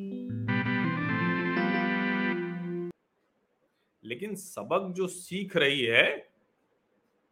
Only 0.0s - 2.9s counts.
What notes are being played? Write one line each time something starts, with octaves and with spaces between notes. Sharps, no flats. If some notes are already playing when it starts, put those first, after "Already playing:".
Already playing: G3
B3
A2
B2 G3 B3
B2 G3 B3
E3 C4
D4
A2
A3 C4
F3
F3
C4
G3 B3 F4
F4